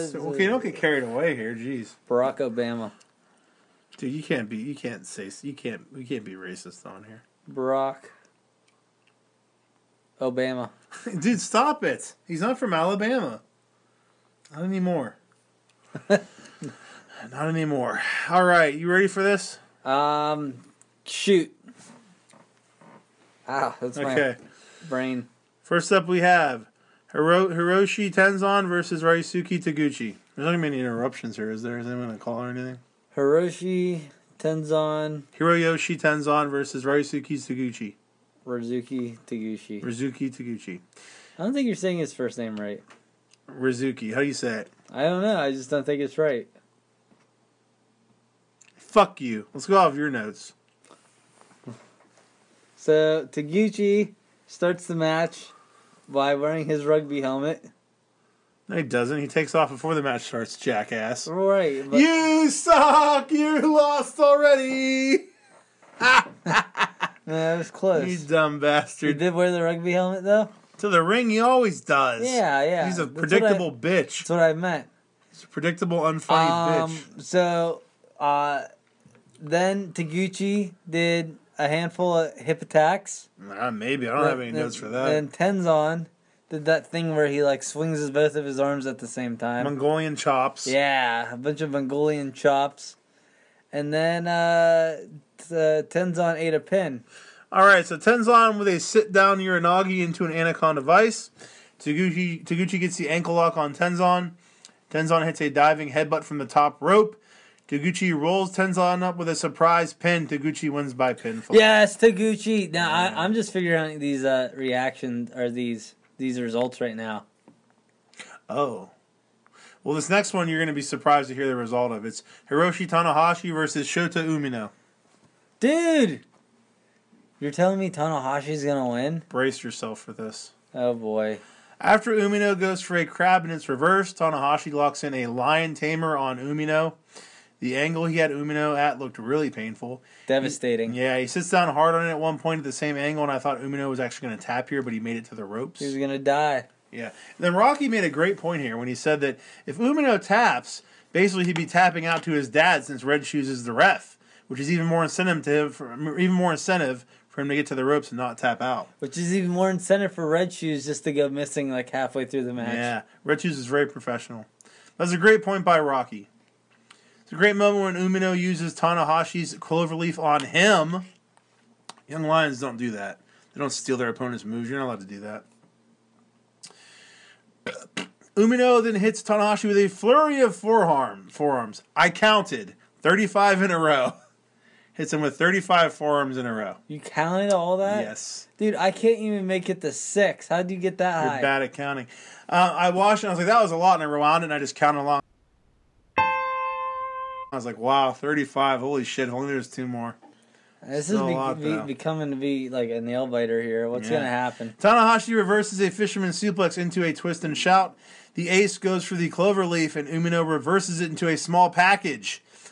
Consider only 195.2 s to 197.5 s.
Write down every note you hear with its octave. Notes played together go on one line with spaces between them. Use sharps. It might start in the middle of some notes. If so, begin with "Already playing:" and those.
C5 A5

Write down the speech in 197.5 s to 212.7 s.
I was like, wow, 35. Holy shit. Only there's two more. This Still is be- lot, be- becoming to be like a nail biter here. What's Yeah. gonna happen? Tanahashi reverses a fisherman suplex into a twist and shout. The ace goes for the clover leaf, and Umino reverses it into a small package.